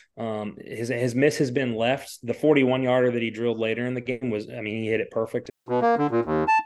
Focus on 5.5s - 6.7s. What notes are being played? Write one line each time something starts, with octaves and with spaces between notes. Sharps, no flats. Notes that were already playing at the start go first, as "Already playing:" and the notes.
B2
A#3
D3
A#2
D#2
A5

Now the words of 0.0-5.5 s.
um, his his miss has been left. The 41 yarder that he drilled later in the game was, I mean, he hit it perfect.